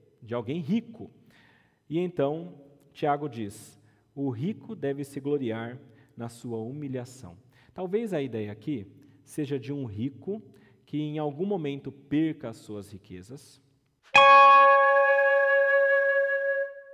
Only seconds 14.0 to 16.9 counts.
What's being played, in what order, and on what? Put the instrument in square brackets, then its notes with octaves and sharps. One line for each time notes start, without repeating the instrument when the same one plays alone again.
[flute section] C#5 [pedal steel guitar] G#5 C#6